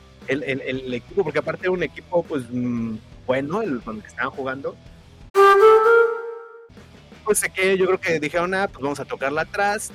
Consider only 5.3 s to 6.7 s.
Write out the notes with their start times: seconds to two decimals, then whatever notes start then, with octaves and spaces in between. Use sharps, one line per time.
5.36 G4
5.61 A4
5.84 A#4